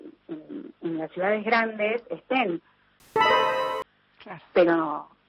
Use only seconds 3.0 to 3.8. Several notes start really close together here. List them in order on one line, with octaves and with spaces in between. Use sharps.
A4 B5 D#5 C5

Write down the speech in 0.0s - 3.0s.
en, en, las ciudades grandes estén,